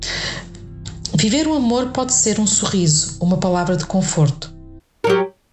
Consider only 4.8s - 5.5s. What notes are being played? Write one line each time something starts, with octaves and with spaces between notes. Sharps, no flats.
F#3 G4 A#4